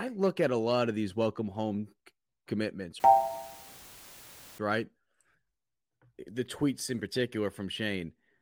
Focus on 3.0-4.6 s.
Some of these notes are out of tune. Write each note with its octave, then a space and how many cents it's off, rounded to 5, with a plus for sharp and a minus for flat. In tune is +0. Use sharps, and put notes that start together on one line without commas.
E5 +25 G5 +5 A#5 -20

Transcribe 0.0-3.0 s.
I look at a lot of these welcome home commitments,